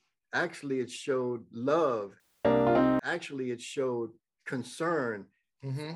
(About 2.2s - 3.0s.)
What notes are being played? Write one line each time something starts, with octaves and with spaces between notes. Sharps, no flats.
C2 A#3 D4
F4
C4 D#4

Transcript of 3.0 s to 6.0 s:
Actually, it showed concern Mhm.